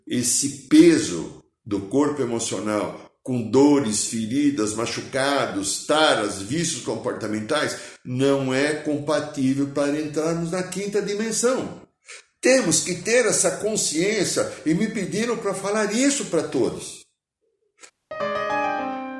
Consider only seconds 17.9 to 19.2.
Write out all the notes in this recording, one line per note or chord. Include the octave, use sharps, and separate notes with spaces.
D#5
G#3 D5
D#5
D4 G#5
G5
C4